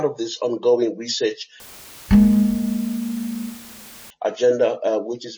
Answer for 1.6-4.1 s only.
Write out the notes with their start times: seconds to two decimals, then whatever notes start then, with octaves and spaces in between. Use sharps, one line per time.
2.11 G#3 A#3